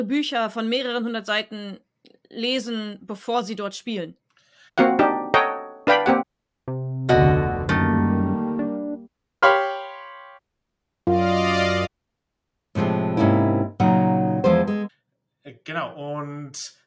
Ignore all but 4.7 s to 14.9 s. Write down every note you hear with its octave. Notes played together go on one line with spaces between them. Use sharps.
A#3 C4 F#4 F5 F#5
D4 D#4 G4
A4 C#5 D#5 F#5 G5 A#5
D4 B4 F5 G5 B5
A#3 C4 G4 F#5
C3
F1 D2 B2 D3 F#4 D#5
F#2 D#3 G3 A3 A#3
D4
G4 C#5 F5 B5 C6 F6
F#2 F4 D5 D#5 F5
A2 C3 F3 G#3 D4
G#2 C3 A#3 C#4 E4
A#2 C#3 F#3 D#4 F#5
E2 F3 G#3 C5
G#3